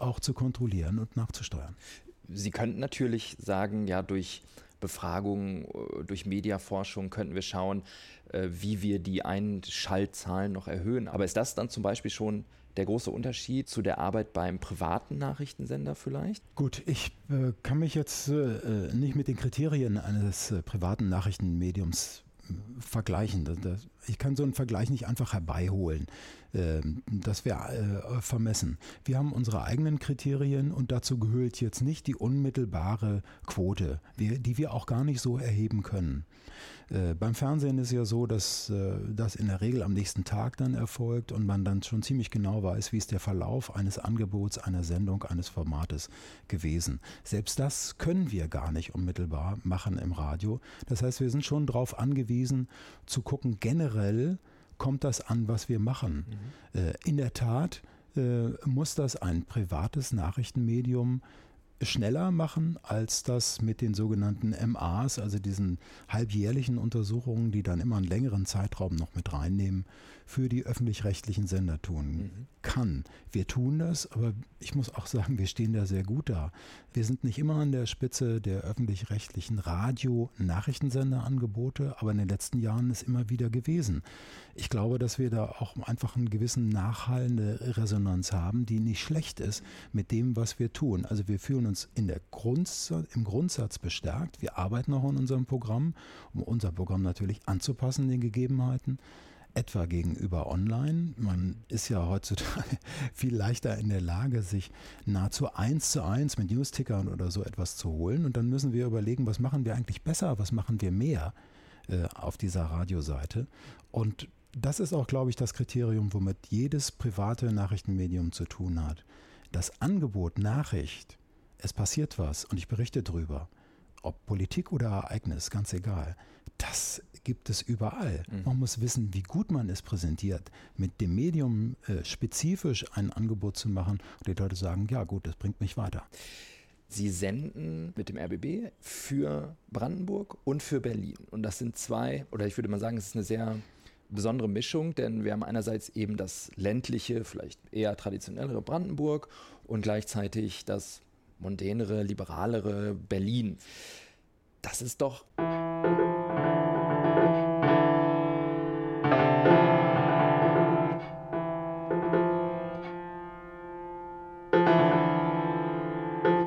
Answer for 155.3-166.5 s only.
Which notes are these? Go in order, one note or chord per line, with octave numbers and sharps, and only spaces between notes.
E3
F3
E3
F3
E3
D3
E3
E3
D3
E3
F3
E3
D3
E3
D3
C3
D3
F3
E3
D3
E3
D3
E3
F3
E3
E3
F3
E3
F3
F3
E3
D3
E3
F3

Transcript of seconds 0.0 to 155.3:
auch zu kontrollieren und nachzusteuern. Sie könnten natürlich sagen, ja, durch Befragungen, äh, durch Mediaforschung könnten wir schauen, äh, wie wir die Einschaltzahlen noch erhöhen. Aber ist das dann zum Beispiel schon der große Unterschied zu der Arbeit beim privaten Nachrichtensender vielleicht? Gut, ich äh, kann mich jetzt äh, nicht mit den Kriterien eines äh, privaten Nachrichtenmediums vergleichen. Ich kann so einen Vergleich nicht einfach herbeiholen. Ähm, das wäre äh, vermessen. Wir haben unsere eigenen Kriterien und dazu gehört jetzt nicht die unmittelbare Quote, die wir auch gar nicht so erheben können. Äh, beim Fernsehen ist ja so, dass äh, das in der Regel am nächsten Tag dann erfolgt und man dann schon ziemlich genau weiß, wie ist der Verlauf eines Angebots, einer Sendung, eines Formates gewesen. Selbst das können wir gar nicht unmittelbar machen im Radio. Das heißt, wir sind schon darauf angewiesen zu gucken, generell, kommt das an, was wir machen. Mhm. Äh, in der Tat äh, muss das ein privates Nachrichtenmedium schneller machen als das mit den sogenannten MAs, also diesen halbjährlichen Untersuchungen, die dann immer einen längeren Zeitraum noch mit reinnehmen, für die öffentlich-rechtlichen Sender tun mhm. kann. Wir tun das, aber ich muss auch sagen, wir stehen da sehr gut da. Wir sind nicht immer an der Spitze der öffentlich-rechtlichen Radio-Nachrichtensenderangebote, aber in den letzten Jahren ist immer wieder gewesen. Ich glaube, dass wir da auch einfach einen gewissen nachhallende Resonanz haben, die nicht schlecht ist mit dem, was wir tun. Also wir fühlen uns in der Grundsatz, im Grundsatz bestärkt. Wir arbeiten auch an unserem Programm, um unser Programm natürlich anzupassen den Gegebenheiten etwa gegenüber online. Man ist ja heutzutage viel leichter in der Lage, sich nahezu eins zu eins mit Newstickern oder so etwas zu holen. Und dann müssen wir überlegen, was machen wir eigentlich besser, was machen wir mehr äh, auf dieser Radioseite. Und das ist auch, glaube ich, das Kriterium, womit jedes private Nachrichtenmedium zu tun hat. Das Angebot Nachricht es passiert was und ich berichte drüber. Ob Politik oder Ereignis, ganz egal. Das gibt es überall. Mhm. Man muss wissen, wie gut man es präsentiert. Mit dem Medium äh, spezifisch ein Angebot zu machen und die Leute sagen, ja gut, das bringt mich weiter. Sie senden mit dem RBB für Brandenburg und für Berlin. Und das sind zwei, oder ich würde mal sagen, es ist eine sehr besondere Mischung, denn wir haben einerseits eben das ländliche, vielleicht eher traditionellere Brandenburg und gleichzeitig das mondänere, liberalere Berlin. das ist doch